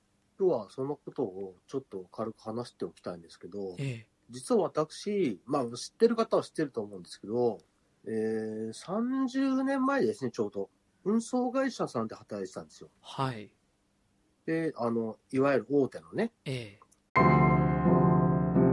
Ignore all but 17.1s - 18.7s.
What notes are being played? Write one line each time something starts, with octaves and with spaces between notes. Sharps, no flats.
D2 C3 F3 C6 C7
D2 C3 F3
C3 F3